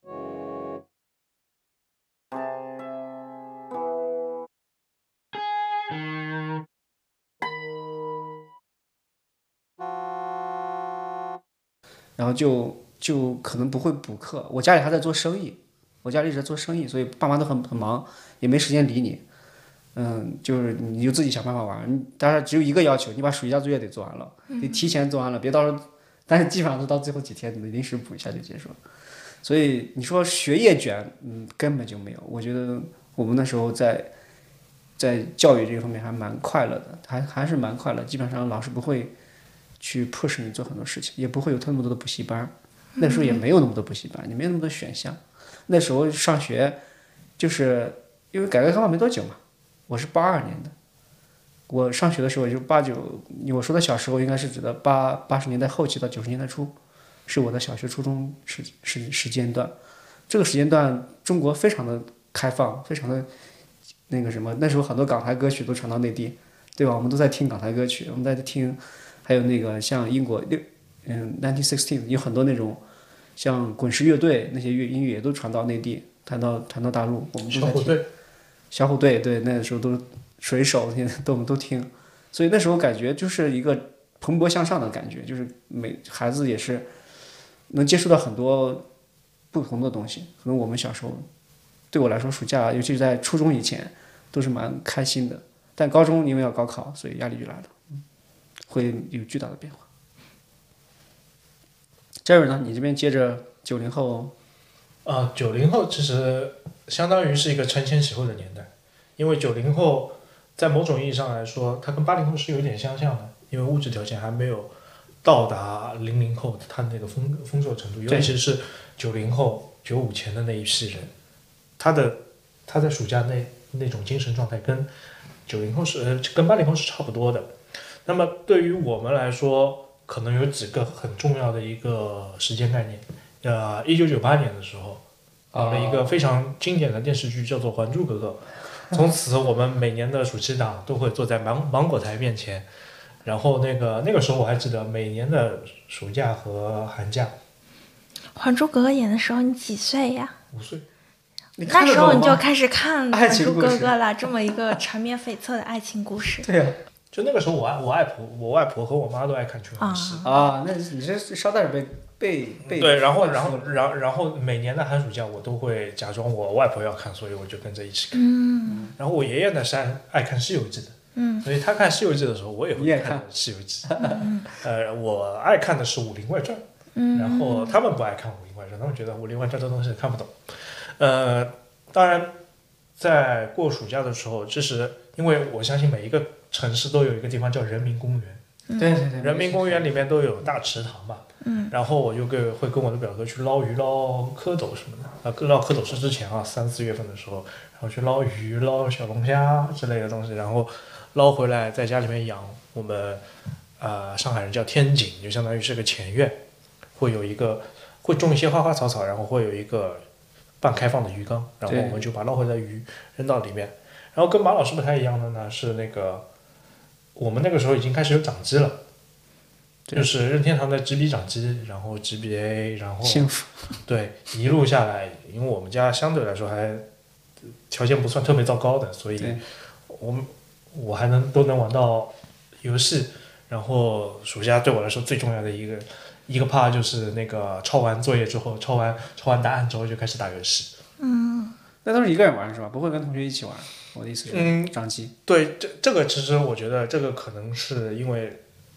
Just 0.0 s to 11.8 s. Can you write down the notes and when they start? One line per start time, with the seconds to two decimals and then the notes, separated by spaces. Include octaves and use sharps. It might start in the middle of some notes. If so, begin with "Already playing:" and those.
0.05 F#2 C#3 E3 G#3 F#4 C#5
2.32 C3 G#4 A5
2.79 E5
3.71 E3 B3
5.35 G#4
5.91 D#3
7.42 D#3 A#4 B5
9.80 F3 F4 F#4